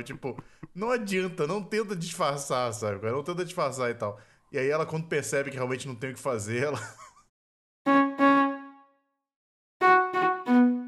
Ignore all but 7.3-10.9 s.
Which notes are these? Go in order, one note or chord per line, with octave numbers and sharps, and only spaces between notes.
C#4
C#4
F#4
F#4
B3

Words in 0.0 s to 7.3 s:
Tipo, não adianta, não tenta disfarçar, sabe? Não tenta disfarçar e tal. E aí ela, quando percebe que realmente não tem o que fazer, ela,